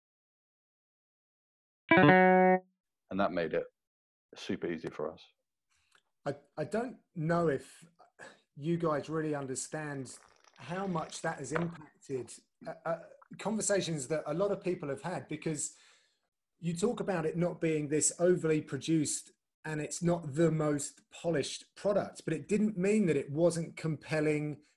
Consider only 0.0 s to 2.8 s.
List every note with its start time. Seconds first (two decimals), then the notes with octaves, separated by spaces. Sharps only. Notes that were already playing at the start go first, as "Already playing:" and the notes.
1.91 E4
1.97 F#3
2.03 D3
2.09 F#3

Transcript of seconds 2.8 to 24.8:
and that made it super easy for us. I, I don't know if you guys really understand how much that has impacted uh, uh, conversations that a lot of people have had because you talk about it not being this overly produced and it's not the most polished product, but it didn't mean that it wasn't compelling,